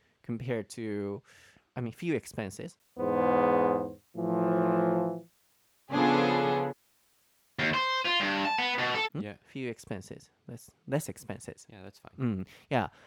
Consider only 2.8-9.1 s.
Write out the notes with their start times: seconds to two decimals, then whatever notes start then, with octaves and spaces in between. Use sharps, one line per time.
2.99 E2 G#2 B3 C5
4.16 A2 E3 F3
5.92 C#3 F3 B3 D4 G#4 A4
7.59 D#2
7.74 C5
8.05 F4
8.20 G2
8.45 A5
8.59 B3
8.78 B2
8.94 A4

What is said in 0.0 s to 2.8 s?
compared to, I mean, few expenses.